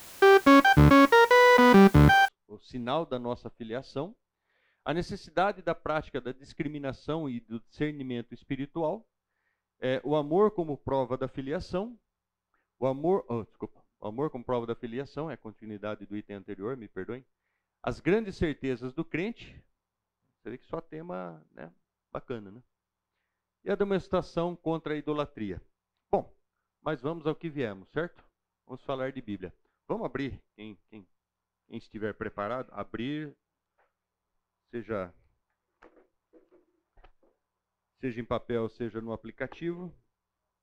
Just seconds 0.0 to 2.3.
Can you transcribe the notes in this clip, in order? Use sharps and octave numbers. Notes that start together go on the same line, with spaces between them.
G4
C#4
G5
D2
C#4
A#4
B4
B3
G3
D2
G5